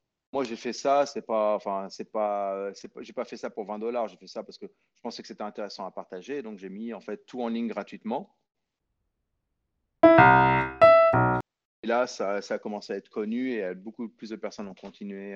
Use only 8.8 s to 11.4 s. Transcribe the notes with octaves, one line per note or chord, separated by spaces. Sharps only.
E4
C2
E5
B1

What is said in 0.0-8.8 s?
moi, j'ai fait ça, c'est pas, enfin, c'est pas, j'ai pas fait ça pour 20 dollars. J'ai fait ça parce que je pensais que c'était intéressant à partager. Donc, j'ai mis en fait tout en ligne gratuitement.